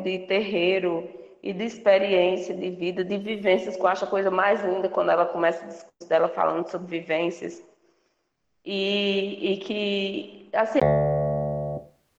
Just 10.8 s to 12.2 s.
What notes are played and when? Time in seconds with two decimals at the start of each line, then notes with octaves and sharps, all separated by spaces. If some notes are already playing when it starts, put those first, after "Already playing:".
10.81 D2